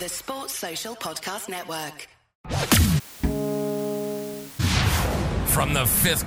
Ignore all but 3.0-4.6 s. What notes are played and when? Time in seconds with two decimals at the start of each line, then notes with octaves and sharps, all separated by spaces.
3.23 D3 G#3 C#4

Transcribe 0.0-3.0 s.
the Sports Social Podcast Network.